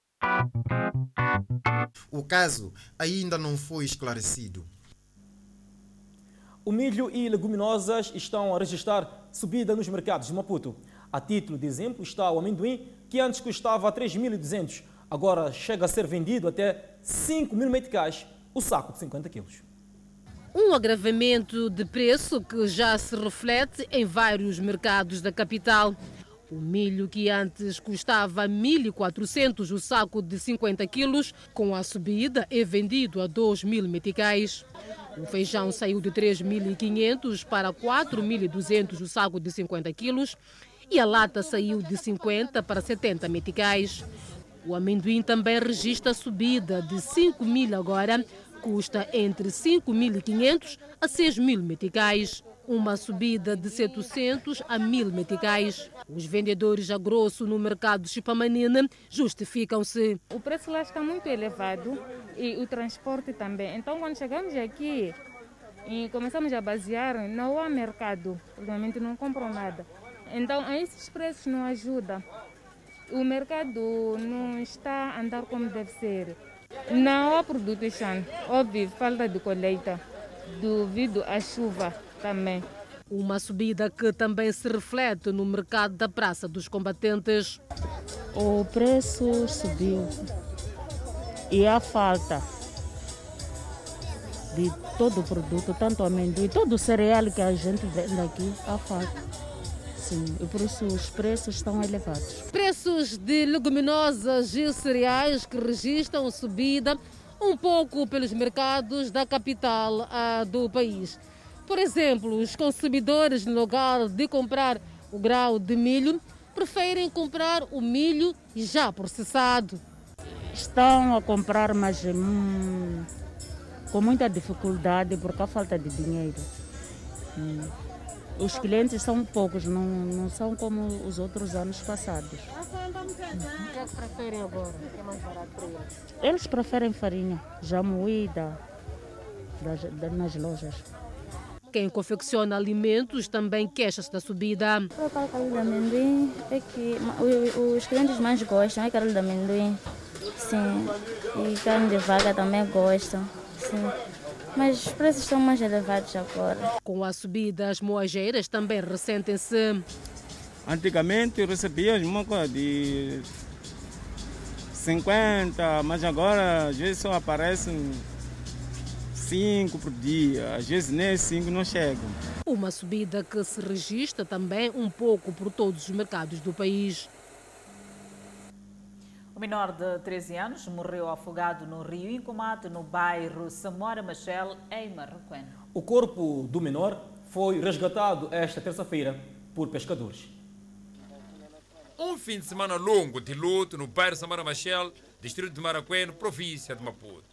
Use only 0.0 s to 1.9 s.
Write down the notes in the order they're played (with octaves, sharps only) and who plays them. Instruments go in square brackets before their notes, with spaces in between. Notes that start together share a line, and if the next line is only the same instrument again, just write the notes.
[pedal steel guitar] F#3 B3 E4 G4 B4
[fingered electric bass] B2
A#2
A#2
[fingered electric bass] B2 [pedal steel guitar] F3 G#3 C4
[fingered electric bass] C3
[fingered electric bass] B2 [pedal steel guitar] B3 D4 F#4
[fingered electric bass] G2
B2
[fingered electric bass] A#2 [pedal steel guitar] B3 D4 F#4 A4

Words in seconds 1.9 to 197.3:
O caso ainda não foi esclarecido. O milho e leguminosas estão a registrar subida nos mercados de Maputo. A título de exemplo está o amendoim, que antes custava 3.200, agora chega a ser vendido até 5 mil meticais o saco de 50 quilos. Um agravamento de preço que já se reflete em vários mercados da capital. O milho que antes custava 1.400 o saco de 50 quilos, com a subida é vendido a 2.000 meticais. O feijão saiu de 3.500 para 4.200 o saco de 50 quilos e a lata saiu de 50 para 70 meticais. O amendoim também registra subida de 5 mil agora, custa entre 5.500 a 6.000 meticais, uma subida de 700 a 1.000 meticais. Os vendedores a grosso no mercado de Chipamanina justificam-se. O preço lá está muito elevado e o transporte também. Então, quando chegamos aqui e começamos a basear, não há mercado, realmente não compram nada. Então, esses preços não ajudam. O mercado não está a andar como deve ser. Não há produção, óbvio, falta de colheita, devido à chuva também. Uma subida que também se reflete no mercado da Praça dos Combatentes. O preço subiu e há falta de todo o produto, tanto amendoim, todo o cereal que a gente vende aqui, há falta. Sim, e por isso os preços estão elevados. Preços de leguminosas e cereais que registram subida um pouco pelos mercados da capital do país. Por exemplo, os consumidores, no lugar de comprar o grau de milho, preferem comprar o milho já processado. Estão a comprar, mas hum, com muita dificuldade porque há falta de dinheiro. Hum. Os clientes são poucos, não, não são como os outros anos passados. O que é que preferem agora? O que é mais barato para eles? Eles preferem farinha, já moída, das, das, nas lojas. Quem confecciona alimentos também queixa-se da subida. O carne de amendoim é que os clientes mais gostam, é carne de amendoim. Sim. E carne de vaca também gostam. Sim. Mas os preços estão mais elevados agora. Com a subida, as moageiras também ressentem-se. Antigamente recebíamos uma coisa de 50, mas agora às vezes só aparecem 5 por dia, às vezes nem 5 não chegam. Uma subida que se registra também um pouco por todos os mercados do país. O menor de 13 anos morreu afogado no rio Incomate, no bairro Samora Machel, em Marroquém. O corpo do menor foi resgatado esta terça-feira por pescadores. Um fim de semana longo de luto no bairro Samora Machel, distrito de Maracueno, província de Maputo.